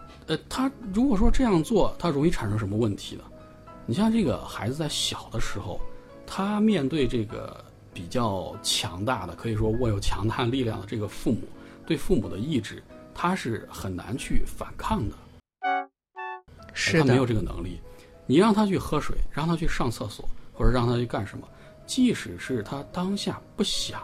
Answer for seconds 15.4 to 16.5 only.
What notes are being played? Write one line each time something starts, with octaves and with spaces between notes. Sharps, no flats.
C#4 G4 F#5
F#4 A5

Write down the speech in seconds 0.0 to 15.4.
呃，他如果说这样做，他容易产生什么问题呢？你像这个孩子在小的时候，他面对这个比较强大的，可以说握有强大力量的这个父母，对父母的意志，他是很难去反抗的。